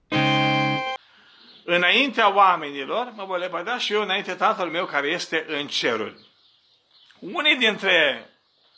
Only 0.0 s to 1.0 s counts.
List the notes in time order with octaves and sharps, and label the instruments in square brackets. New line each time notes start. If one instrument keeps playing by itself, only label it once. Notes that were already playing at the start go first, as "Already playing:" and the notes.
[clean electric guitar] C#3 G#3 D#4 [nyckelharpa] C5 G5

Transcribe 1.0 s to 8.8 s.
înaintea oamenilor, mă voi lepăda și eu înaintea Tatălui meu care este în cerul. Unii dintre